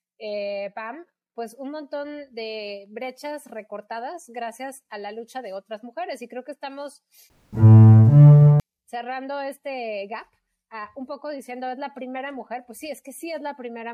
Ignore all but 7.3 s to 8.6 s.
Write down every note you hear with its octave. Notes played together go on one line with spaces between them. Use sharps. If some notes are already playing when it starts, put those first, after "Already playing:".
A2
D3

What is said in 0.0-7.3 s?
eh, PAM, pues un montón de brechas recortadas gracias a la lucha de otras mujeres. Y creo que estamos